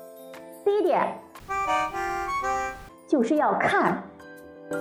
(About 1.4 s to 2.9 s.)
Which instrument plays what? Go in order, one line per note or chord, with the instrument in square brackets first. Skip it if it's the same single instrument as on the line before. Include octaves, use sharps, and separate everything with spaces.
[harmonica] G4 D6
D#4 D5 F#5
F4 G4
C#6
C4 G4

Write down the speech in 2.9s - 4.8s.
就是要看。